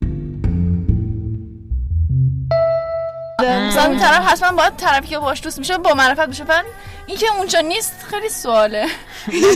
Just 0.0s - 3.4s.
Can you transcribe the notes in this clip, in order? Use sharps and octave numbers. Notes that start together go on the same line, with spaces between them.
G1
F2
A2
B1
E2
C3
E5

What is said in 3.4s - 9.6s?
مثلا اون طرف حتما باید طرفی که باش دوست میشه با معرفت بشه ولی این که اونجا نیست خیلی سواله